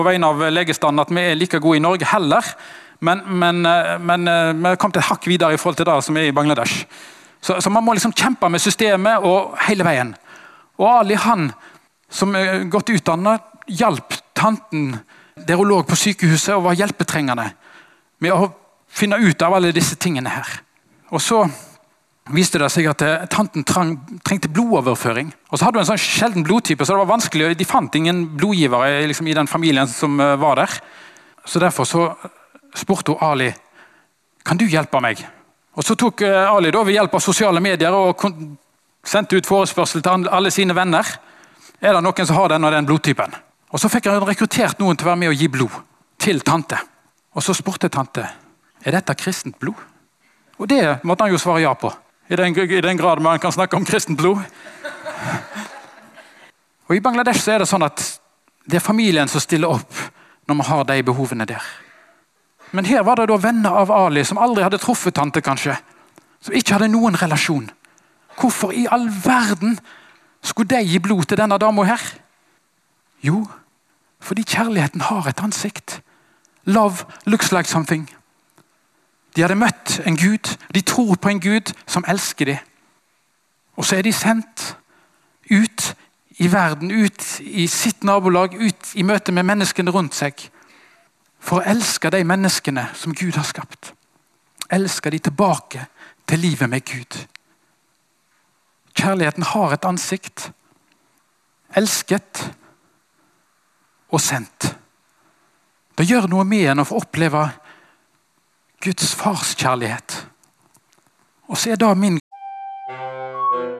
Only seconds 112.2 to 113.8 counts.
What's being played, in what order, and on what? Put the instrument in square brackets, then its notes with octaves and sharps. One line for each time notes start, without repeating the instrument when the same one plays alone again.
[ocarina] G5
[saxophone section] C3
[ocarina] C#6
[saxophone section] B2 F3 [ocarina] B4